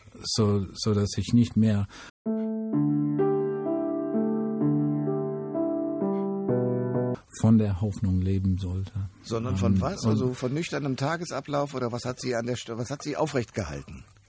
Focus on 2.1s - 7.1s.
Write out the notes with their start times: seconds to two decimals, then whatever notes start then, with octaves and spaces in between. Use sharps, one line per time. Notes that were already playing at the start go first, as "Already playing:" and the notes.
2.26 A3
2.73 D3
3.19 G4
3.66 E4
4.14 A3
4.61 D3
5.06 G4
5.54 E4
6.01 G3
6.48 B2
6.94 B2